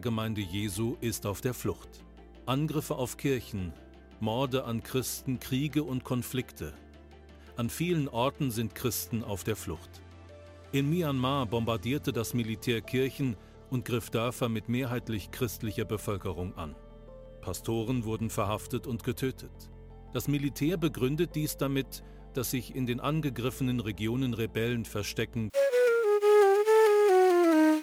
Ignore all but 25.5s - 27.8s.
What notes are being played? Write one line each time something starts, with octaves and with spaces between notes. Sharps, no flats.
C#5
B4
A#4
G#4
G#4
G4
G#4
A4
G#4
F#4
F4
E4
D#4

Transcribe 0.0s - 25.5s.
Gemeinde Jesu ist auf der Flucht. Angriffe auf Kirchen, Morde an Christen, Kriege und Konflikte. An vielen Orten sind Christen auf der Flucht. In Myanmar bombardierte das Militär Kirchen und griff Dörfer mit mehrheitlich christlicher Bevölkerung an. Pastoren wurden verhaftet und getötet. Das Militär begründet dies damit, dass sich in den angegriffenen Regionen Rebellen verstecken,